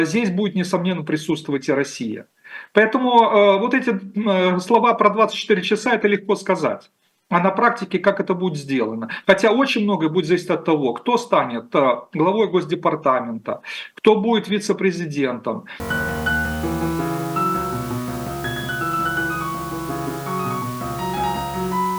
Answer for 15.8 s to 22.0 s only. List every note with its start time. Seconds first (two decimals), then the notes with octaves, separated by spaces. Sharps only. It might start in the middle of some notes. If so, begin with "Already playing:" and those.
Already playing: F#1
15.90 D#2 F#6
16.08 D#2
16.26 D#2 F#6
16.45 D#2
16.63 E3
16.81 E3
16.99 C#3
17.18 E3
17.36 F#3 E6
17.54 C#2
17.72 B2
17.90 B2
18.07 C#2
18.26 C#2
18.44 B2 G#6
18.56 G#6
18.63 C#2
18.69 F#6
18.81 E3 E6
18.93 E6
18.99 C#2
19.05 F#6
19.17 E3 F#6
19.30 E3 D#6
19.41 C#6
19.54 C#2
19.71 E3
19.89 C#3
20.07 C#3
20.26 F#3 C#6
20.39 D#6
20.44 B2
20.50 C#6
20.62 B2
20.81 C#2
20.98 F#3 A#5
21.13 C#2 G#5
21.23 A#5
21.34 C#2 A#5
21.54 F#3
21.71 F#3 B5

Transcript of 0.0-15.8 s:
здесь будет, несомненно, присутствовать и Россия. Поэтому вот эти слова про 24 часа, это легко сказать. А на практике как это будет сделано. Хотя очень многое будет зависеть от того, кто станет э, главой Госдепартамента, кто будет вице-президентом,